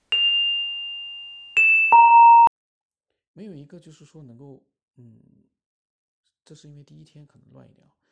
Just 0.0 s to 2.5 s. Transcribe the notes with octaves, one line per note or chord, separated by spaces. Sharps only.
F7
E7
A#5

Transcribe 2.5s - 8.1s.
没有一个就是说能够，嗯，这是因为第一天可能乱一点，